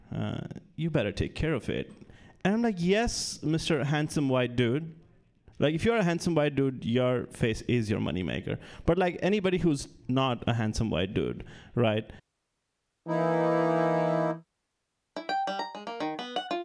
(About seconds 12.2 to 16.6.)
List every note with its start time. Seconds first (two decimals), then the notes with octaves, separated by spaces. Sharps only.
13.08 E3 A#3 D#4 E4
15.16 E4
15.29 G5
15.47 G3
15.59 A#5
15.75 G#3
15.87 A#3
16.00 D#3
16.19 B3
16.36 F#5
16.51 F4